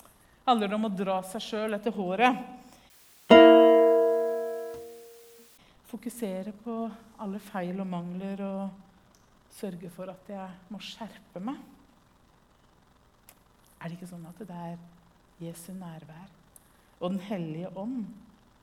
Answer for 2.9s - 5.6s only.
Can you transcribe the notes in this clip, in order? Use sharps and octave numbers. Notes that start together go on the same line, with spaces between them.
A#3 E4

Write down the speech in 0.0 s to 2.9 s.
Handler det om å dra seg sjøl etter håret?